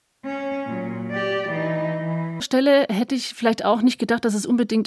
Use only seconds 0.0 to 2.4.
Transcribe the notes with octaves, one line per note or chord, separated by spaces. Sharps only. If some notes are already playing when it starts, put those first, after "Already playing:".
C#4
A#2 F#3
G4 D5
E3 D#4
E3